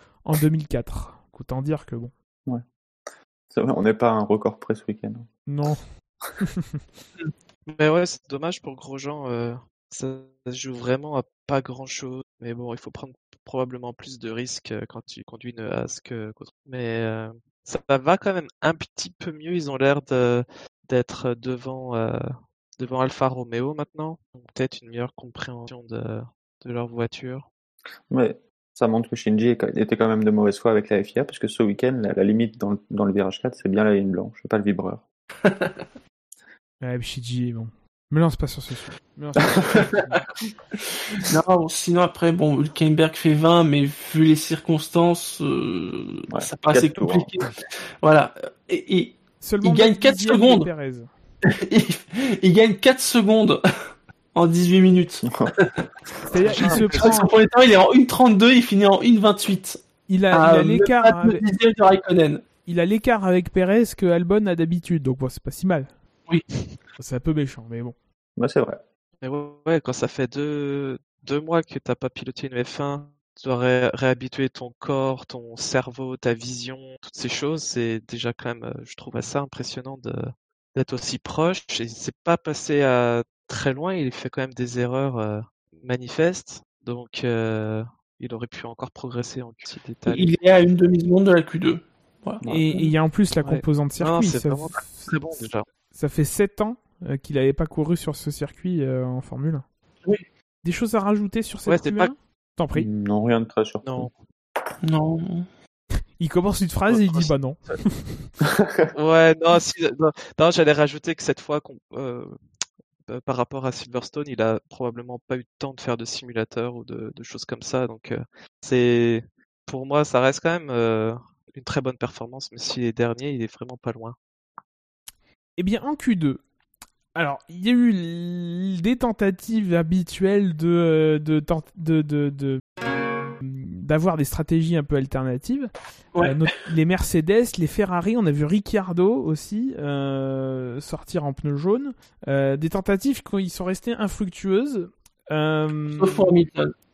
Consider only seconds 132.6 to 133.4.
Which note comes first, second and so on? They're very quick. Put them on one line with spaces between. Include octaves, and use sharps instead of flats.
F#3 A#3 C#3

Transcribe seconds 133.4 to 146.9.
d'avoir des stratégies un peu alternatives. Ouais. Euh, les Mercedes, les Ferrari, on a vu Ricciardo aussi euh, sortir en pneus jaunes. Euh, des tentatives qui sont restées infructueuses. Sauf pour Hamilton.